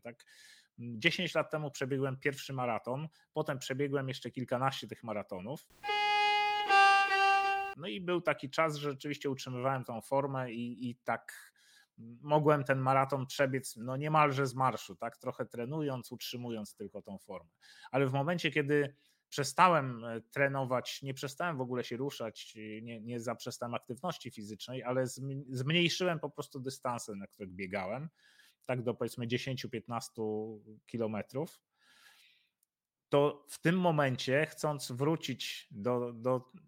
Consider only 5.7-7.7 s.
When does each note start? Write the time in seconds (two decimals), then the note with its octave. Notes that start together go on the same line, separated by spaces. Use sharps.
5.85 G#4
6.68 G4
7.09 G4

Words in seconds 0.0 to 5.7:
Tak? 10 lat temu przebiegłem pierwszy maraton, potem przebiegłem jeszcze kilkanaście tych maratonów.